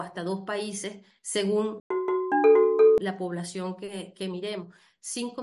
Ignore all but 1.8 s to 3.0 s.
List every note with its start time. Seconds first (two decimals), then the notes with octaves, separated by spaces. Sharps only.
1.90 F#4
2.08 F#4
2.32 D4
2.44 A4
2.55 F#4
2.79 A4